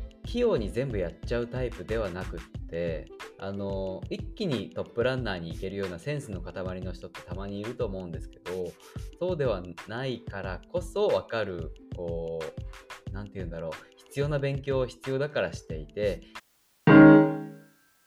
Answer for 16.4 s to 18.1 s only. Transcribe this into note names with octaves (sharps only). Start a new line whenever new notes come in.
D#3 G#3 C#4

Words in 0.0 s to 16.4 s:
器用に全部やっちゃうタイプではなくってあの一気にトップランナーに行けるようなセンスの塊の人ってたまにいると思うんですけどそうではないからこそ分かるこう何て言うんだろう必要な勉強を必要だからしていて